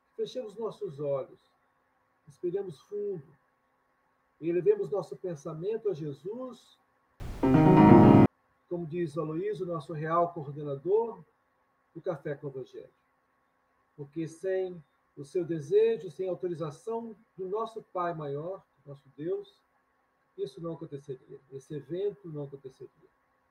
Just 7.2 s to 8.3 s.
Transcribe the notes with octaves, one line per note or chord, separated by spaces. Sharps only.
C3
D#3
F#3
G#2
A#2
C#3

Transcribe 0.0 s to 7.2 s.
Fechemos nossos olhos, respiremos fundo e elevemos nosso pensamento a Jesus,